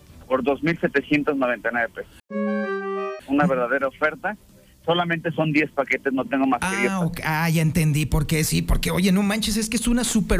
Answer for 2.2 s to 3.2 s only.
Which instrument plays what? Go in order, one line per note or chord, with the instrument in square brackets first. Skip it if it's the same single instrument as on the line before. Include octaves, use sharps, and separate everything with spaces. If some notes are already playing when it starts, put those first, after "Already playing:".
[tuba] G#3 [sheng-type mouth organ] C#5
[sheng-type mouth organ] G5
[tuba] G3 [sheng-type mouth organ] G4
[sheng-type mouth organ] G4
D#5